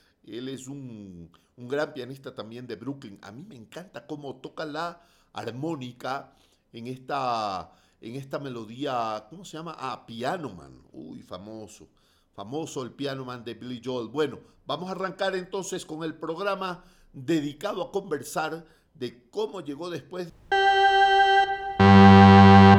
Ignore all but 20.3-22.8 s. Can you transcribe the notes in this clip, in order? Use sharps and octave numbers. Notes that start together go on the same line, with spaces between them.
G4
G2